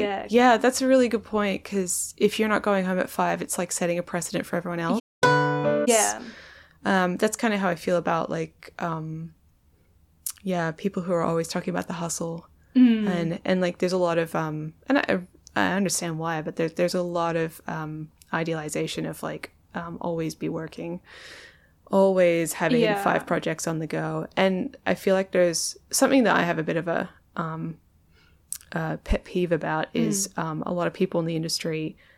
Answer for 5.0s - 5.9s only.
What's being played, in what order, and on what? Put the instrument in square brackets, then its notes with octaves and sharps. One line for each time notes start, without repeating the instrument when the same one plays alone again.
[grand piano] D3 [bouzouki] B4
[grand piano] A3 D4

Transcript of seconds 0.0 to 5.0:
Yeah. Yeah. that's a really good point because if you're not going home at five, it's like setting a precedent for everyone else.